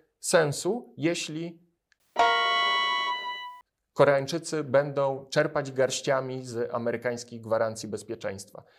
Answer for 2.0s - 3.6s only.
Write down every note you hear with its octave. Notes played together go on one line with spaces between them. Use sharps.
A#4 F5 B5 C#6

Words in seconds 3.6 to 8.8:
Koreańczycy będą czerpać garściami z amerykańskich gwarancji bezpieczeństwa.